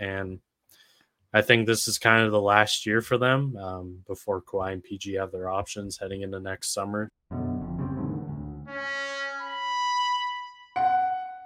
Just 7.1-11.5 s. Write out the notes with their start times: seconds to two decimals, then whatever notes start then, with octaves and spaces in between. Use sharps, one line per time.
7.31 F#2 B2 D3
7.59 F#1 F2
7.77 F#1 C#3 G3 C4
7.97 E2 A2 D3 D#3
8.28 D2
8.68 C#4
9.41 B5
10.76 F#5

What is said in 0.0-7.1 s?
And I think this is kind of the last year for them um, before Kawhi and PG have their options heading into next summer.